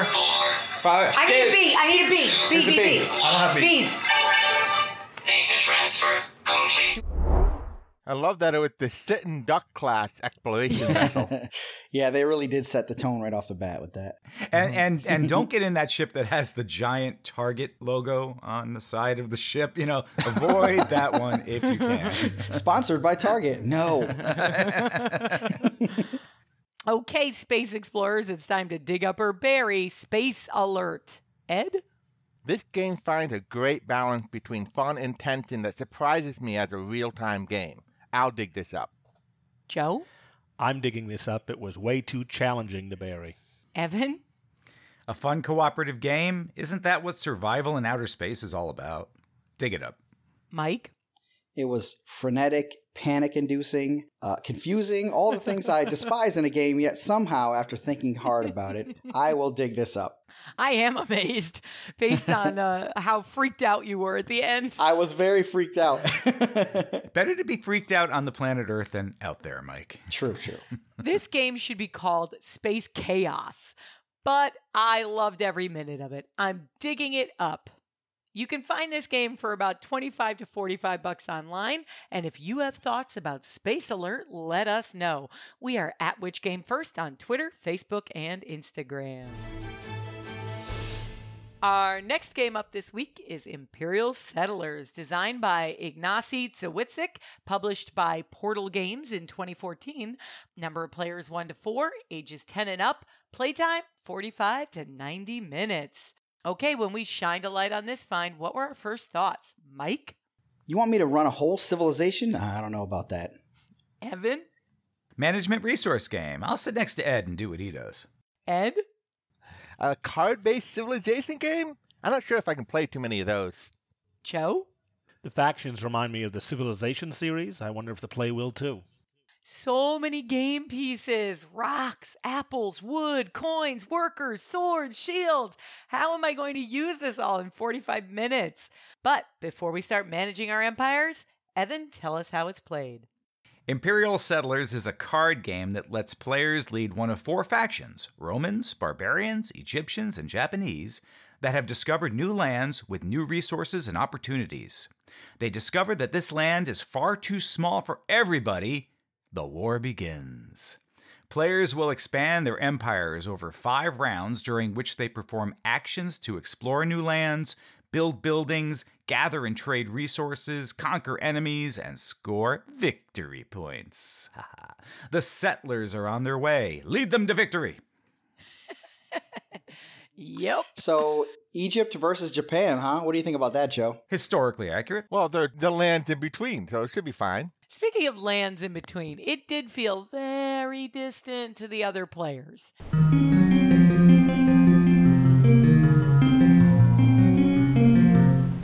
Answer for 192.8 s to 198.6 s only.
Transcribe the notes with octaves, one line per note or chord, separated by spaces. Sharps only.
D#3
C#4
F#3
C4
F3
F3
C4
C4
F3
F3
C4
C3
C3
A#3
D#3
C#3
C#3
C4
F3
A#2
A#2
C4
F#3
C#4
C3
A#3
F3
C3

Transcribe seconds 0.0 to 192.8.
Fi- I need a data- B. I need a B. B, Here's a B, B. B. I don't have B. Bees. Data transfer complete. I love that it was the sitting duck class exploration vessel. yeah, they really did set the tone right off the bat with that. And mm-hmm. and and don't get in that ship that has the giant target logo on the side of the ship. You know, avoid that one if you can. Sponsored by Target. No. Okay, space explorers, it's time to dig up or bury Space Alert. Ed? This game finds a great balance between fun and tension that surprises me as a real time game. I'll dig this up. Joe? I'm digging this up. It was way too challenging to bury. Evan? A fun cooperative game? Isn't that what survival in outer space is all about? Dig it up. Mike? It was frenetic, panic inducing, uh, confusing, all the things I despise in a game, yet somehow, after thinking hard about it, I will dig this up. I am amazed based on uh, how freaked out you were at the end. I was very freaked out. Better to be freaked out on the planet Earth than out there, Mike. true, true. This game should be called Space Chaos, but I loved every minute of it. I'm digging it up. You can find this game for about 25 to 45 bucks online, and if you have thoughts about Space Alert, let us know. We are at Which Game First on Twitter, Facebook, and Instagram. Our next game up this week is Imperial Settlers, designed by Ignacy Trzewiczek, published by Portal Games in 2014. Number of players 1 to 4, ages 10 and up, playtime 45 to 90 minutes. Okay, when we shined a light on this find, what were our first thoughts? Mike? You want me to run a whole civilization? I don't know about that. Evan? Management resource game. I'll sit next to Ed and do what he does. Ed? A card based civilization game? I'm not sure if I can play too many of those. Joe? The factions remind me of the Civilization series. I wonder if the play will too. So many game pieces rocks, apples, wood, coins, workers, swords, shields. How am I going to use this all in 45 minutes? But before we start managing our empires, Evan, tell us how it's played. Imperial Settlers is a card game that lets players lead one of four factions Romans, barbarians, Egyptians, and Japanese that have discovered new lands with new resources and opportunities. They discover that this land is far too small for everybody. The war begins. Players will expand their empires over five rounds during which they perform actions to explore new lands, build buildings, gather and trade resources, conquer enemies, and score victory points. the settlers are on their way. Lead them to victory. Yep. So Egypt versus Japan, huh? What do you think about that, Joe? Historically accurate. Well, they're the land in between, so it should be fine. Speaking of lands in between, it did feel very distant to the other players.